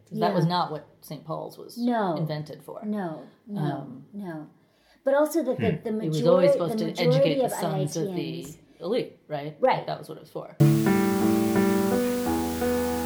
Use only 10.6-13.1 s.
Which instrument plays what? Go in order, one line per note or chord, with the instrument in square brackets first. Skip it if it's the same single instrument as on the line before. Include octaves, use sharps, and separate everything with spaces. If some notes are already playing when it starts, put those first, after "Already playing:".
Already playing: [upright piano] A2 [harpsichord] D3
[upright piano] G3
A2
G3
B3
E2
B3